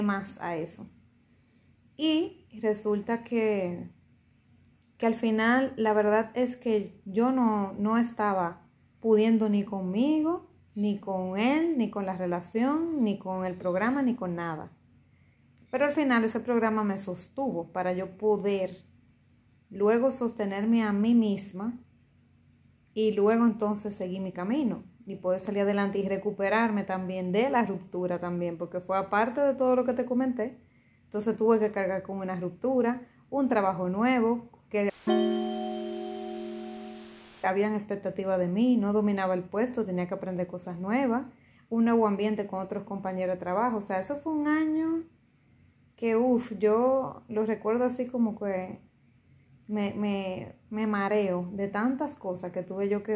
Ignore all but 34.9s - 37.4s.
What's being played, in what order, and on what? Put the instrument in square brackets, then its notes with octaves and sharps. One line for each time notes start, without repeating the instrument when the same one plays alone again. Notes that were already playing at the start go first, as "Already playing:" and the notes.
[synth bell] A3 F4 G4 D#5 F#5 G7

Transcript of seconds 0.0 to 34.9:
más a eso. Y resulta que, que al final la verdad es que yo no, no estaba pudiendo ni conmigo, ni con él, ni con la relación, ni con el programa, ni con nada. Pero al final ese programa me sostuvo para yo poder luego sostenerme a mí misma y luego entonces seguir mi camino y poder salir adelante y recuperarme también de la ruptura también, porque fue aparte de todo lo que te comenté. Entonces tuve que cargar con una ruptura, un trabajo nuevo, que